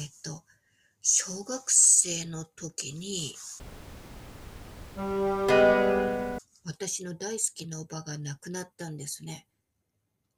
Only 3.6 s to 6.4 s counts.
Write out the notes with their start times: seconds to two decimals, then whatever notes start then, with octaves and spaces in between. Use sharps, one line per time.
4.98 G3
5.48 G#3 B3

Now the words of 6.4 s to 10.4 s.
私の大好きなおばが亡くなったんですね。